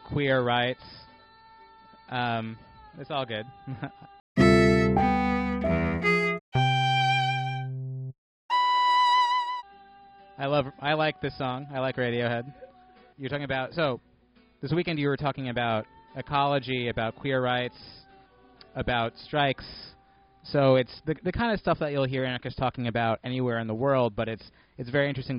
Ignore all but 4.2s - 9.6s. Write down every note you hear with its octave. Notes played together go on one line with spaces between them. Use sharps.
D2 C3 G3 F4 A4 E5
B3 G5
E2 E5
F3 G#4
C3 G5
B5